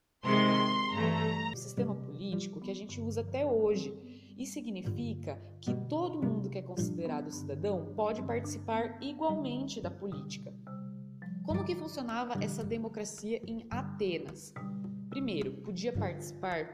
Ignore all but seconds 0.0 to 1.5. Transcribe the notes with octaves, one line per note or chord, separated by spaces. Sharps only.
C3 D#3 G#3 C6
G2 E3 A3 A#5